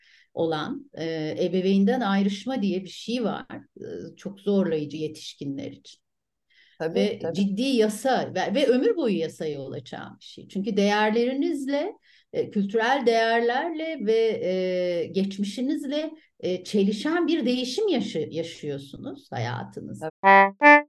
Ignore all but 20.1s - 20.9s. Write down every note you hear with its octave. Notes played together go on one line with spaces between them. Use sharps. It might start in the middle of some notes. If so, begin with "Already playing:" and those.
G3
D4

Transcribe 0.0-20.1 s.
olan e, ebeveynden ayrışma diye bir şey var. E, çok zorlayıcı yetişkinler için. Tabii Ve tabii. ciddi yasa ve, ve ömür boyu yasaya açan bir şey. Çünkü değerlerinizle, e, kültürel değerlerle ve e, geçmişinizle e, çelişen bir değişim yaşı, yaşıyorsunuz hayatınızda.